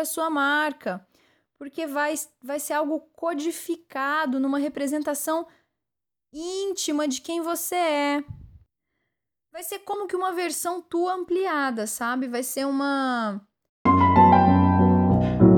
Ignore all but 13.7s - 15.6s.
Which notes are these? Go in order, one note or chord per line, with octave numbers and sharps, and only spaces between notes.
F#2 C6
B5
F#3 B3 A5
G5
F#2
F#3 B3
B1
A2 F#3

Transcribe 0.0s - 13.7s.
sua marca. porque vai, vai ser algo codificado numa representação íntima de quem você é. Vai ser como que uma versão tua ampliada, sabe? Vai ser uma